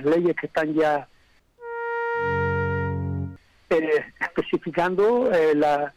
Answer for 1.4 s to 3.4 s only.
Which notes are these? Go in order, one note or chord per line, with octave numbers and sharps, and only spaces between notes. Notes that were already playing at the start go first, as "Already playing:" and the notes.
A#4
F#2 C#3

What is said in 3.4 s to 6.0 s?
eh, especificando eh,